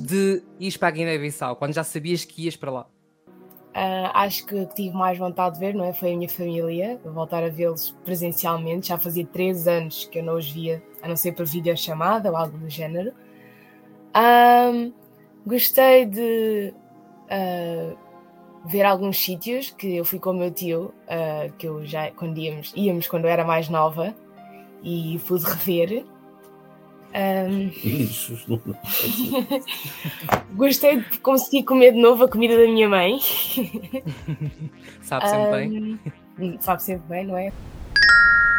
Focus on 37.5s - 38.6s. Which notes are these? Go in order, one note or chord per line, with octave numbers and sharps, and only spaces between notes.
G#6
A#6
F6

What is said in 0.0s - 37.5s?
de ir para a Guiné-Bissau, quando já sabias que ias para lá? Uh, acho que tive mais vontade de ver, não é? Foi a minha família, voltar a vê-los presencialmente. Já fazia três anos que eu não os via, a não ser por videochamada ou algo do género. Um, gostei de uh, ver alguns sítios que eu fui com o meu tio, uh, que eu já quando íamos, íamos quando eu era mais nova e pude rever. Um... Isso. Gostei de conseguir comer de novo a comida da minha mãe. Sabe sempre um... bem. Sabe sempre bem, não é?